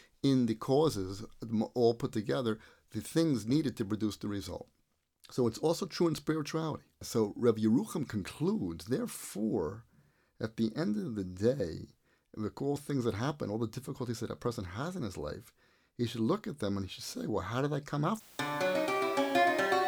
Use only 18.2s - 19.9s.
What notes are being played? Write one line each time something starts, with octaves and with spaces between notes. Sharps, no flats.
D3
F#3
D#4
G4
E4
C#4
F4
D#4
G3
F#4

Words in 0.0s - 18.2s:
in the causes all put together the things needed to produce the result. So it's also true in spirituality. So Rev Yerucham concludes, therefore, at the end of the day, the cool things that happen, all the difficulties that a person has in his life, he should look at them and he should say, well, how did I come out